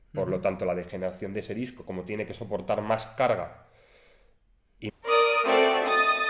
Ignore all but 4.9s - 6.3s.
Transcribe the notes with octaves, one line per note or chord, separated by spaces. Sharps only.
A#4 D5 D#6
A3 C4 F#4 D5
D#5 D#6 A6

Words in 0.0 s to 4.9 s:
Por lo tanto, la degeneración de ese disco, como tiene que soportar más carga y